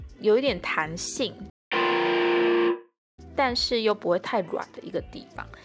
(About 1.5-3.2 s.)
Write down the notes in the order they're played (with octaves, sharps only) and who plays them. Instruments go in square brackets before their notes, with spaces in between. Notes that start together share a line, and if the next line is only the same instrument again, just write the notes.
[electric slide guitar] F4 A#4 B4 G5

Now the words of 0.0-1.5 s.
有一点弹性，